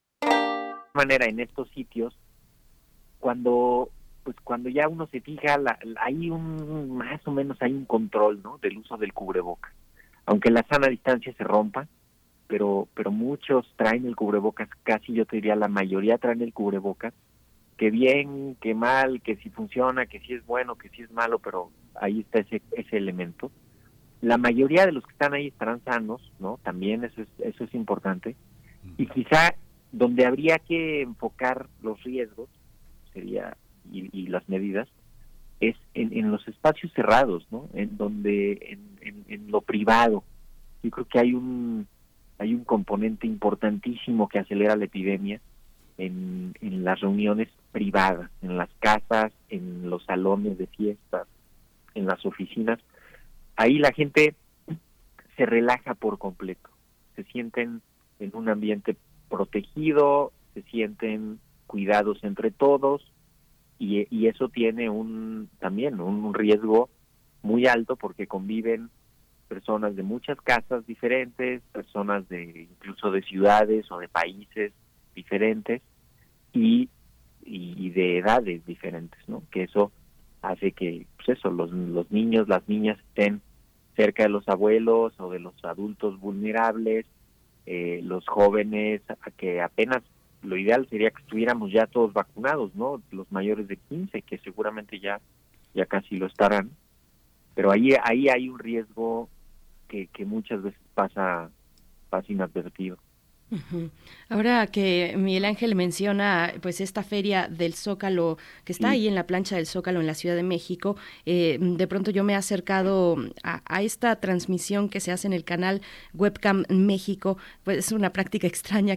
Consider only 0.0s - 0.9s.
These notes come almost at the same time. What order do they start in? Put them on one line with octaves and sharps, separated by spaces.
D4 A#3 G4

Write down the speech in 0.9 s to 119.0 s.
manera, en estos sitios, cuando pues cuando ya uno se fija, la, hay un más o menos hay un control, ¿no? Del uso del cubreboca, aunque la sana distancia se rompa, pero pero muchos traen el cubrebocas, casi yo te diría la mayoría traen el cubrebocas que bien, que mal, que si funciona, que si es bueno, que si es malo, pero ahí está ese, ese elemento. La mayoría de los que están ahí estarán sanos, ¿no? También eso es, eso es importante. Y quizá donde habría que enfocar los riesgos sería y, las medidas es en, en, los espacios cerrados, ¿no? En donde en, en, lo privado. Yo creo que hay un hay un componente importantísimo que acelera la epidemia en, en las reuniones privadas, en las casas, en los salones de fiestas, en las oficinas, ahí la gente se relaja por completo, se sienten en un ambiente protegido, se sienten cuidados entre todos y, y eso tiene un también un riesgo muy alto porque conviven personas de muchas casas diferentes, personas de incluso de ciudades o de países diferentes y y, de edades diferentes, ¿no? Que eso hace que, pues eso, los, los niños, las niñas estén cerca de los abuelos o de los adultos vulnerables, eh, los jóvenes, que apenas lo ideal sería que estuviéramos ya todos vacunados, ¿no? Los mayores de 15, que seguramente ya, ya casi lo estarán, pero ahí ahí hay un riesgo que, que muchas veces pasa pasa inadvertido. Ahora que Miguel Ángel menciona pues esta feria del Zócalo que está ahí en la plancha del Zócalo en la Ciudad de México, eh, de pronto yo me he acercado a, esta transmisión que se hace en el canal Webcam México, pues es una práctica extraña